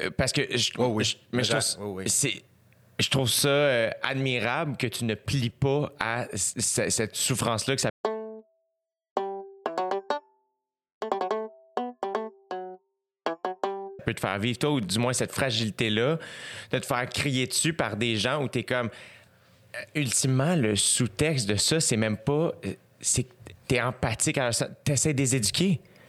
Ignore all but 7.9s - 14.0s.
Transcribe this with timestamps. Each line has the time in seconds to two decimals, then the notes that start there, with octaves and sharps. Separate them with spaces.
8.05 A3
9.17 G3
9.66 E3
9.78 F#3
9.91 G3
10.10 D4
11.02 A3
11.12 G3
11.21 F#3
11.31 A3
11.77 B3
12.03 G3
12.15 A3
12.51 F#3
13.26 E3
13.45 F#3
13.63 G3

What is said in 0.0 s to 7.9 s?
Parce que je, Oh oui. je- mais je Oh oui. c'est, je trouve ça euh, admirable que tu ne plies pas à cette souffrance-là que ça